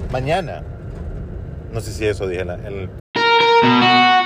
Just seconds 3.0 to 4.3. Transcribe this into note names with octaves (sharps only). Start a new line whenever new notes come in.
A#4
A#4
B2
F#4